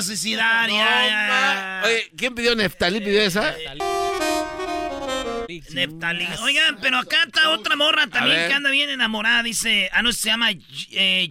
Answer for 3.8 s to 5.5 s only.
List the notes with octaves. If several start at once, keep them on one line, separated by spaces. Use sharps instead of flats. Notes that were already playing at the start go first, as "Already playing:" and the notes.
Already playing: F4 G4
F#4
D#4 F4
F#4
D#4 F4
C#4
C#4
C4
A#3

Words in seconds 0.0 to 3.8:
suicidar, ya, ya, ya. Oye, ¿quién pidió Neftali? ¿Pidió esa?